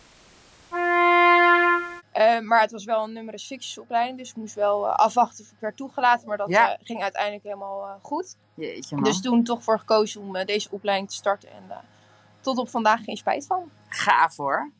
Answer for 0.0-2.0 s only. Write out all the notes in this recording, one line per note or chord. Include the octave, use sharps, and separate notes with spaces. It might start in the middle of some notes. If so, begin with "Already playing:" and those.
F4